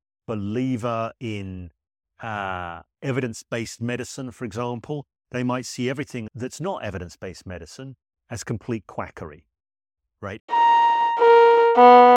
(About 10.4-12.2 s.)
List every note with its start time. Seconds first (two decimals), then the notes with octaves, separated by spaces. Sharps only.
10.52 A#5
11.19 A#4
11.77 B3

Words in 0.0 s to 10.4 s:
believer in uh, evidence based medicine, for example, they might see everything that's not evidence based medicine as complete quackery, right?